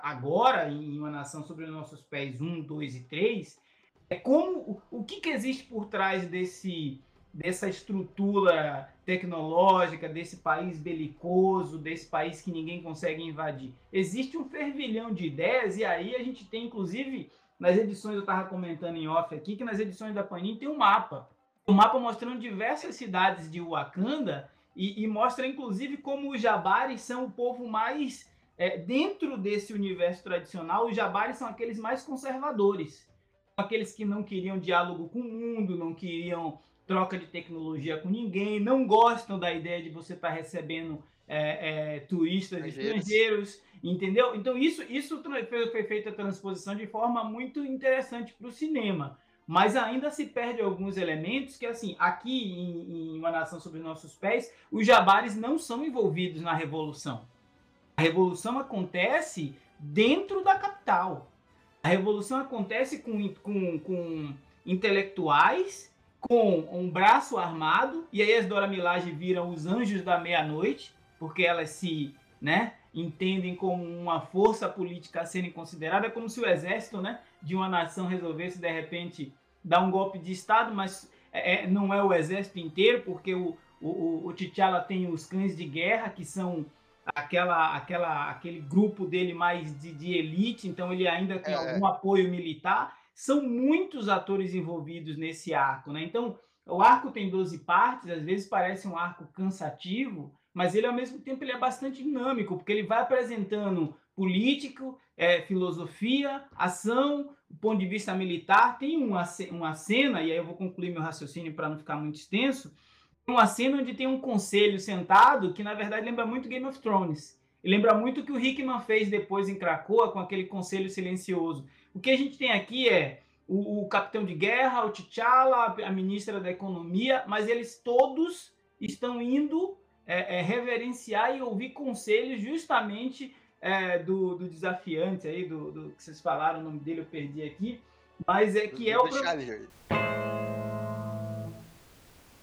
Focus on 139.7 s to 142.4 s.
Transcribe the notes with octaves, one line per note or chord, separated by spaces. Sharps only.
A2 E3 G#3 C5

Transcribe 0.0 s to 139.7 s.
agora em Uma Nação Sobre os Nossos Pés 1, 2 e 3 é como o, o que, que existe por trás desse dessa estrutura tecnológica, desse país belicoso, desse país que ninguém consegue invadir. Existe um fervilhão de ideias, e aí a gente tem, inclusive, nas edições, eu estava comentando em off aqui, que nas edições da Panini tem um mapa. Um mapa mostrando diversas cidades de Wakanda, e, e mostra, inclusive, como os jabares são o povo mais. É, dentro desse universo tradicional, os jabares são aqueles mais conservadores aqueles que não queriam diálogo com o mundo, não queriam troca de tecnologia com ninguém, não gostam da ideia de você estar tá recebendo é, é, turistas estrangeiros. estrangeiros, entendeu? Então isso, isso foi feita a transposição de forma muito interessante para o cinema. Mas ainda se perde alguns elementos que, assim, aqui em, em Uma Nação Sobre Nossos Pés, os jabares não são envolvidos na revolução. A revolução acontece dentro da capital. A revolução acontece com, com, com intelectuais com um braço armado, e aí as Dora Milaje viram os anjos da meia-noite, porque elas se né, entendem como uma força política a serem considerada, como se o exército né, de uma nação resolvesse, de repente, dar um golpe de Estado, mas é, é não é o exército inteiro, porque o, o, o T'Challa tem os cães de guerra, que são aquela, aquela, aquele grupo dele mais de, de elite, então ele ainda tem é. algum apoio militar, são muitos atores envolvidos nesse arco, né? Então, o arco tem 12 partes, às vezes parece um arco cansativo, mas ele ao mesmo tempo ele é bastante dinâmico, porque ele vai apresentando político, é, filosofia, ação, o ponto de vista militar. Tem uma, uma cena, e aí eu vou concluir meu raciocínio para não ficar muito extenso, uma cena onde tem um conselho sentado que na verdade lembra muito Game of Thrones. E lembra muito o que o Hickman fez depois em Cracoa com aquele conselho silencioso. O que a gente tem aqui é o, o capitão de guerra, o T'Challa, a ministra da Economia, mas eles todos estão indo é, é, reverenciar e ouvir conselhos justamente é, do, do, desafiante aí, do, do, que vocês falaram, o nome dele eu perdi aqui, mas é que é o Challenger.